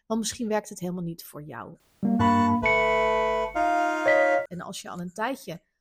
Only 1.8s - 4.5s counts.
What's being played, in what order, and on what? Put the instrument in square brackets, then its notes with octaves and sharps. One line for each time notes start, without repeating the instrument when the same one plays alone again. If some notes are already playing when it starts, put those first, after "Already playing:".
[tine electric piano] G3 A#3
[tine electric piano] G2 A#3 B5 [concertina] A5 C#6 F#6
[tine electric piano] G1 C#7 [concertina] A3 B4
[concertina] D#4 F4 F5
[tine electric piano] C#5 D#5 B6